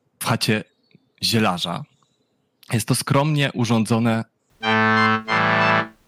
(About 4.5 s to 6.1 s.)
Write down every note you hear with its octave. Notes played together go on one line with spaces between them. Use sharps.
A2 A3 G5
C6
A2 E3 G3 C6
A5